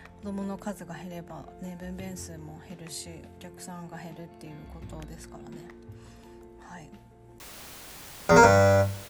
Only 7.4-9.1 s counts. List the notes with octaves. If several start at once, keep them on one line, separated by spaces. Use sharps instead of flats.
E2
A#3
G2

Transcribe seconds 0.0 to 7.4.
子どもの数が減れば、ね、分娩数も減るしお客さんが減るっていうことですからね。はい、